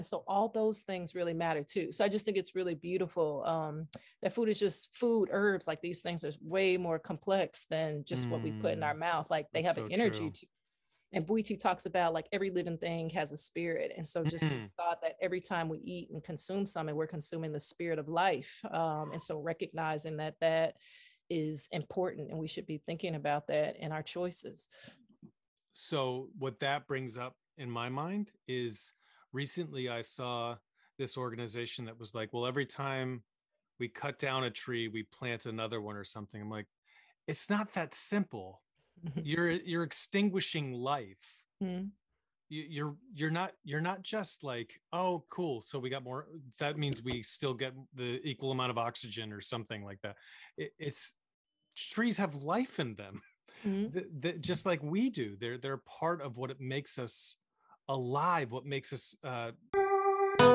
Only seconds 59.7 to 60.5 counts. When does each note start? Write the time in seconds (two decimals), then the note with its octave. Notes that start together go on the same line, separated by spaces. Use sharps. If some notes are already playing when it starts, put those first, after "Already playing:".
59.74 G4
60.39 B3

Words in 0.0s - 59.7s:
And so all those things really matter too. So I just think it's really beautiful um, that food is just food, herbs, like these things are way more complex than just mm, what we put in our mm. mouth. Like they have so an energy true. to and Bwiti talks about like every living thing has a spirit. And so just mm-hmm. this thought that every time we eat and consume something, we're consuming the spirit of life. Um, and so recognizing that that is important and we should be thinking about that in our choices so what that brings up in my mind is recently I saw this organization that was like, well, every time we cut down a tree, we plant another one or something. I'm like, it's not that simple. you're you're extinguishing life. Mm-hmm. You, you're you're not you're not just like oh cool so we got more that means we still get the equal amount of oxygen or something like that it, it's trees have life in them mm-hmm. just like we do. They're they're part of what it makes us alive, what makes us uh,